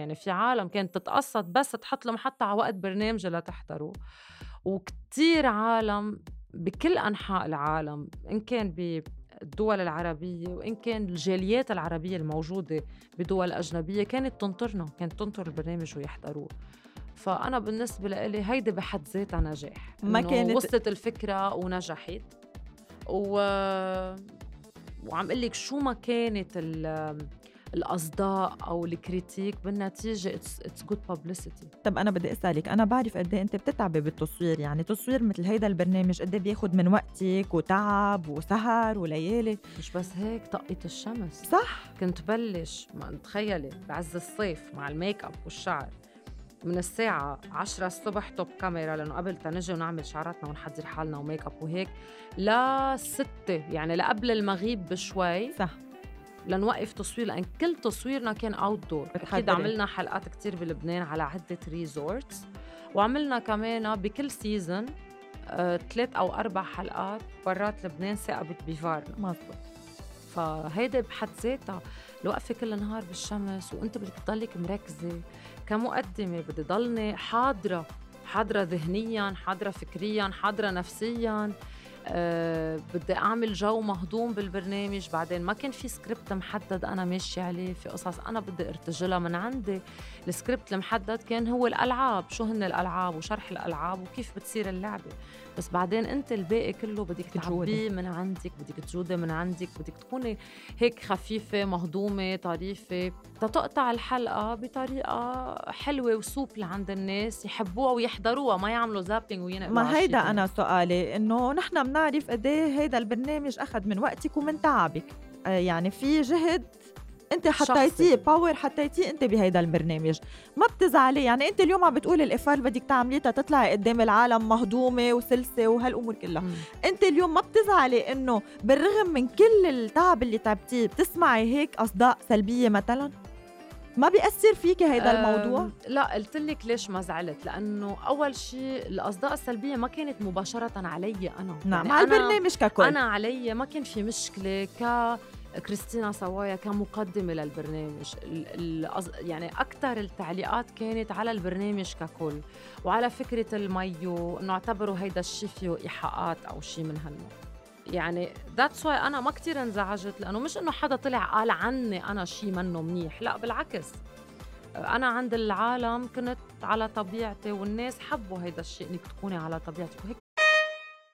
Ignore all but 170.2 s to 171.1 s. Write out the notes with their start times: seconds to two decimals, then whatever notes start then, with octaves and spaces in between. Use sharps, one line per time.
170.37 D#5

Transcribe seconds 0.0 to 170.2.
يعني في عالم كانت تتقصد بس تحط المحطة على وقت برنامج لتحضره. وكتير عالم بكل أنحاء العالم إن كان الدول العربية وإن كان الجاليات العربية الموجودة بدول أجنبية كانت تنطرنا كانت تنطر البرنامج ويحضروه. فأنا بالنسبة لي هيدي بحد ذاتها نجاح ما كانت وصلت الفكرة ونجحت. و وعم أقول لك شو ما كانت الأصداء أو ال critique بالنتيجة it's good publicity طب أنا بدي أسألك أنا بعرف قد إيه أنت بتتعبي بالتصوير؟ يعني تصوير مثل هيدا البرنامج قد إيه بياخذ من وقتك وتعب وسهر وليالي؟ مش بس هيك طقه الشمس. صح. كنت بلش ما تخيلي بعز الصيف مع الميك أب والشعر. من الساعة 10 الصبح top camera لأنه قبل تنجي ونعمل شعراتنا ونحضر حالنا وميك أب وهيك لا يعني لقبل المغيب بشوي. صح. لنوقف تصوير لأن كل تصويرنا كان outdoor أكيد عملنا حلقات كتير بلبنان على عدة resorts وعملنا كمان بكل season آه، ثلاث أو أربع حلقات برات لبنان ثاقبت بفارنا. مزبوط فهيدا بحد ذاتها. الوقفة كل نهار بالشمس وأنت بدك تضلك مركزة. كمقدمة بدي ضلني حاضرة حاضرة ذهنيا حاضرة فكريا حاضرة نفسيا. أه بدي أعمل جو مهضوم بالبرنامج بعدين ما كان في سكريبت محدد أنا ماشي عليه في قصص أنا بدي أرتجلها من عندي. السكريبت المحدد كان هو الألعاب شو هن الألعاب وشرح الألعاب وكيف بتصير اللعبة. بس بعدين أنت الباقي كله بدك تعبيه من عندك بدك تجودي من عندك بدك تكوني هيك خفيفة مهضومة طريفة. تتقطع الحلقة بطريقة حلوة و souple عند الناس يحبوها ويحضروها ما يعملوا zapping وينقلوا ما هيدا أنا سؤالي إنه نحن بنعرف قد إيه هيدا البرنامج أخذ من وقتك ومن تعبك. آه، يعني في جهد أنت حطيتيه power حطيتيه أنت بهيدا البرنامج. ما بتزعلي يعني أنت اليوم عم بتقولي ال effort بدك تعمليه تطلعي قدام العالم مهضومة وسلسة وهالامور كلها. مم. أنت اليوم ما بتزعلي إنه بالرغم من كل التعب اللي تعبتيه بتسمعي هيك أصداء سلبية مثلا؟ ما بيأثر فيكي هيدا الموضوع؟ لا قلت لك ليش ما زعلت؟ لأنه أول شيء الأصداء السلبية ما كانت مباشرة علي أنا. نعم يعني على البرنامج ككل. أنا علي ما كان في مشكلة ك كريستينا صوايا كمقدمة للبرنامج. يعني أكثر التعليقات كانت على البرنامج ككل. وعلى فكرة المايو إنه اعتبروا هيدا الشيء فيه إيحاءات أو شيء من هالنوع. يعني that's why أنا ما كتير انزعجت لأنه مش إنه حدا طلع قال عني أنا شيء منه منيح لا بالعكس. أنا عند العالم كنت على طبيعتي والناس حبوا هيدا الشيء إنك تكوني على طبيعتك وهيك